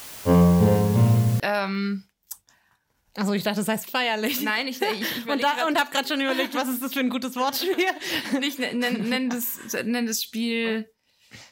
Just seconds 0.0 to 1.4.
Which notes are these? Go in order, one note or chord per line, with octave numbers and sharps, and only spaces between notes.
F2
G#2
A#2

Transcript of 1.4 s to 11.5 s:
Ähm, Also ich dachte, das heißt feierlich. nein, ich, ich, ich und, da, und habe gerade schon überlegt, was ist das für ein gutes Wortspiel? Ich nenn, nenn, nenn, das, nenn das Spiel